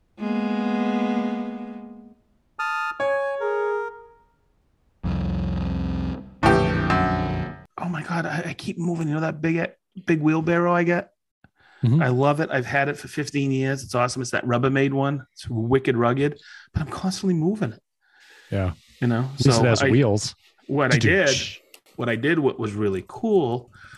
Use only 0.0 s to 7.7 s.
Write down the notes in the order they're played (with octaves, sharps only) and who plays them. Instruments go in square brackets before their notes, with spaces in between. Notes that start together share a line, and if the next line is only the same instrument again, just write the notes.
[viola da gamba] G#3 A#3 B3
[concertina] A5 D#6 F6
[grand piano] C#5 [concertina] G#5
[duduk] G#4 [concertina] A#4
[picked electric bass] C2 F2
[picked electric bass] A#1 F2 D3 [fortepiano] A2 E3 G4
[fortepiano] F#2